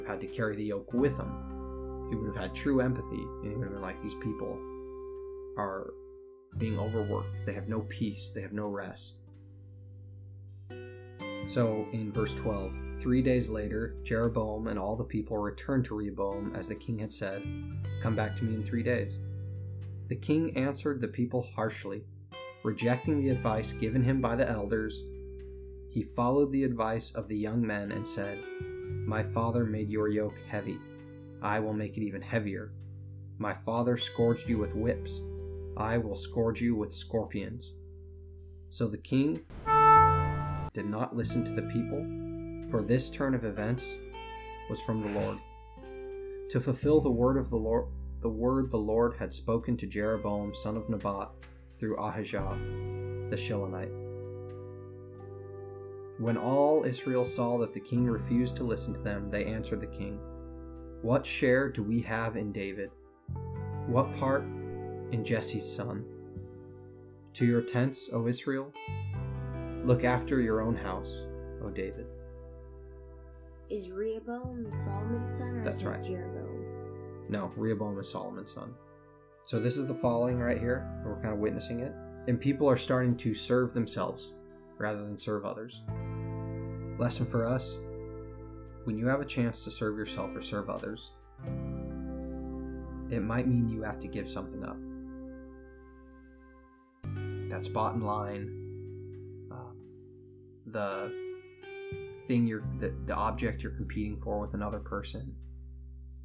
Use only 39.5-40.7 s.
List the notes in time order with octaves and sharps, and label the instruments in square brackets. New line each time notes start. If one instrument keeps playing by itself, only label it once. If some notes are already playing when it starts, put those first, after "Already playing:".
[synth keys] D3 [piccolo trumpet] A4
[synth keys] F2